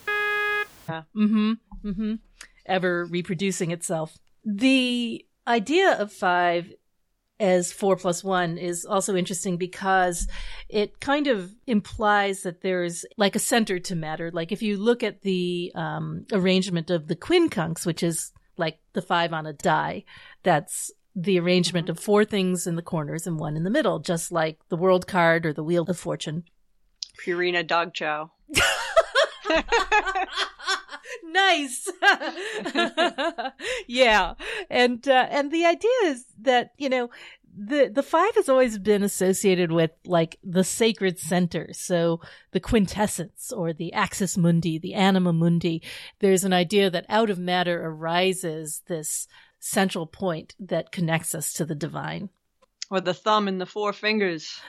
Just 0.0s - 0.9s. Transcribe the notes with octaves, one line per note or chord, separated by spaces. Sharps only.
G#4